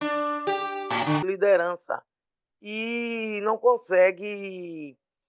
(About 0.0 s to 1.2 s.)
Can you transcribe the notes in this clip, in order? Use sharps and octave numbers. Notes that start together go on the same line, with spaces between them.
D4
G4
A2
D3